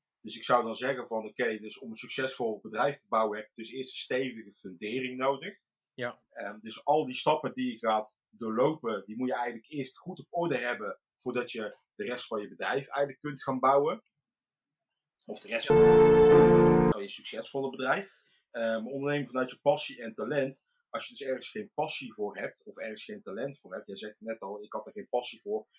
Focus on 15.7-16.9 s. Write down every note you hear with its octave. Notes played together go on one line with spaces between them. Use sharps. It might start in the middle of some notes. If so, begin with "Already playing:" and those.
Already playing: D3 F3 A#3 A4
D3 F3 A#3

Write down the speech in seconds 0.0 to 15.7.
dus ik zou dan zeggen van oké, dus om een succesvol bedrijf te bouwen heb je dus eerst een stevige fundering nodig. Ja. Um, dus al die stappen die je gaat doorlopen, die moet je eigenlijk eerst goed op orde hebben voordat je de rest van je bedrijf eigenlijk kunt gaan bouwen. Of de rest ja.